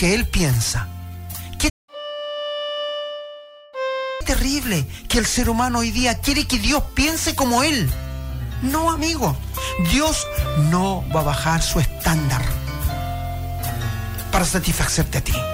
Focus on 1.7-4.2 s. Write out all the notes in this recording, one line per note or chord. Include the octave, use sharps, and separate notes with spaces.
D5
C5